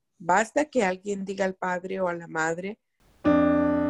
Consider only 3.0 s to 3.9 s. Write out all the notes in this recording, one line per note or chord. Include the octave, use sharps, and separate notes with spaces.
F2 D4